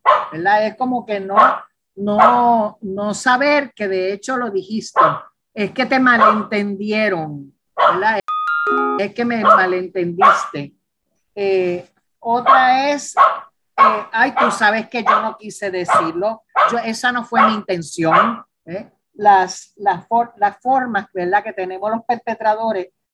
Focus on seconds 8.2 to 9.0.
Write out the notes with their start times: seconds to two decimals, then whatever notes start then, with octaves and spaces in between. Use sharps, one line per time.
8.28 D#6
8.47 F6
8.67 C4 F4 G#4 D#6
8.78 G#5